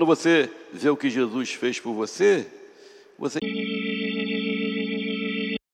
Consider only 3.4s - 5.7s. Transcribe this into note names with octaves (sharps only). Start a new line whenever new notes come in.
G3 A3 C#4 A4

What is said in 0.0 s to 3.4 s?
você vê o que Jesus fez por você, você